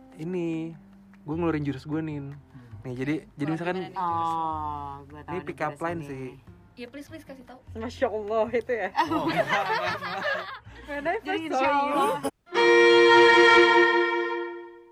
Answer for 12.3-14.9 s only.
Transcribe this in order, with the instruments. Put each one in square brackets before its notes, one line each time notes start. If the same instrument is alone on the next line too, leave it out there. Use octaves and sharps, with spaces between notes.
[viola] F4 A#4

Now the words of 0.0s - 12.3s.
ini gue ngeluarin jurus gue nin. Nih jadi jadi misalkan nih? oh gue tahu ini nih pick up line sih. Ya please please kasih tahu. masya allah itu ya? Oh, When I jadi first saw you.